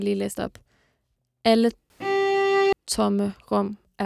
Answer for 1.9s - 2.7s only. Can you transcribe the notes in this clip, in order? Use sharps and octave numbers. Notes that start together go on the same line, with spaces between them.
G4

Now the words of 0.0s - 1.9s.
lige læste op, alle